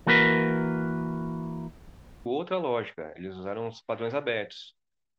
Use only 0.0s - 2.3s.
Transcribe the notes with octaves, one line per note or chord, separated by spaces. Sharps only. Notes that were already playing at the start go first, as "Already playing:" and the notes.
E3 A#3 F#4 A#4 B4